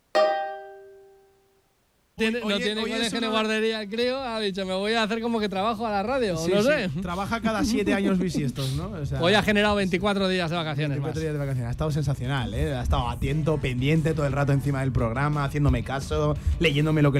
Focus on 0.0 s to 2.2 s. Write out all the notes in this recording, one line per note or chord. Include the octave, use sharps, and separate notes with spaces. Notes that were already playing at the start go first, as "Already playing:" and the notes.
G4 D#5